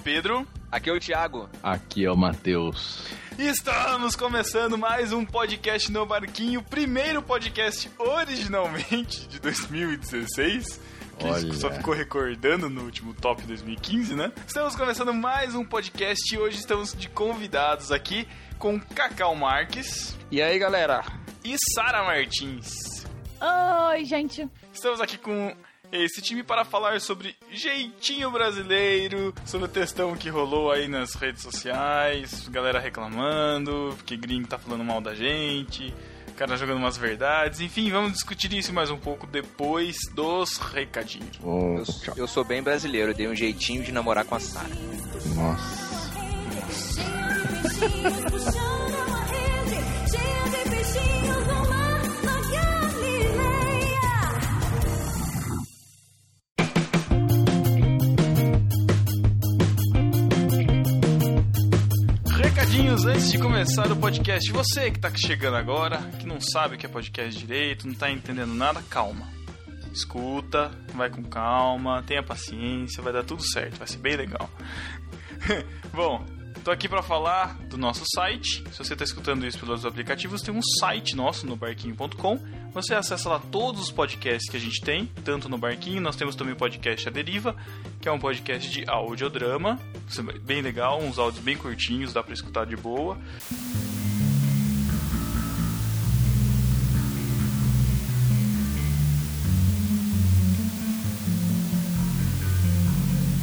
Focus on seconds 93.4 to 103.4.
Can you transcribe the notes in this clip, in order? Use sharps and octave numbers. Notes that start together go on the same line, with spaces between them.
B3
G#2
G#3
C#3
G#3
D2
A1
A1
A1
A1
A2
B1
G#3
B1
C#2
C#2
B2
C#2
B1
B2
B2
G#3
D2
D3
D2
D2
F#2
G#3
G#3
F#2
F#3
A3
A3
G#2
F3
A3
F3
F1
F#2
F#2
F3
F#1
F3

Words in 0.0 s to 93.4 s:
é o Pedro. Aqui é o Thiago. Aqui é o Matheus. Estamos começando mais um podcast no Barquinho, primeiro podcast originalmente de 2016. Que Olha. só ficou recordando no último top 2015, né? Estamos começando mais um podcast e hoje estamos de convidados aqui com Cacau Marques E aí, galera? e Sara Martins. Oi, gente. Estamos aqui com esse time para falar sobre jeitinho brasileiro, sobre o textão que rolou aí nas redes sociais, galera reclamando, que gringo tá falando mal da gente, cara jogando umas verdades, enfim, vamos discutir isso mais um pouco depois dos recadinhos. Oh, Eu, sou- eu sou bem brasileiro, dei um jeitinho de namorar com a Sara. nossa. Puxando Recadinhos antes de começar o podcast. Você que tá chegando agora, que não sabe o que é podcast direito, não tá entendendo nada, calma. Escuta, vai com calma, tenha paciência, vai dar tudo certo, vai ser bem legal. Bom, tô aqui para falar do nosso site. Se você tá escutando isso pelos aplicativos, tem um site nosso no barquinho.com. Você acessa lá todos os podcasts que a gente tem, tanto no Barquinho, nós temos também o podcast A Deriva, que é um podcast de audiodrama, é bem legal, uns áudios bem curtinhos, dá pra escutar de boa.